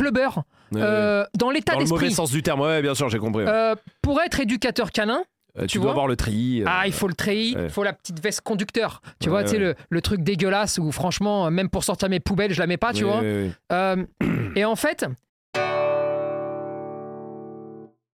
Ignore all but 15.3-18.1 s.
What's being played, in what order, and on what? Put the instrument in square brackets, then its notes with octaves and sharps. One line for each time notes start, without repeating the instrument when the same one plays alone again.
[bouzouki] A2 D3 F#4